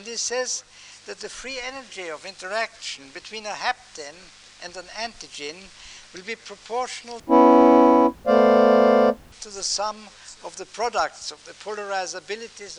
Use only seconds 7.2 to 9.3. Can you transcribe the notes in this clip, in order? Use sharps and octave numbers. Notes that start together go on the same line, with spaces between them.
B3 C#4 E4
A3 B3 C5 D5 F5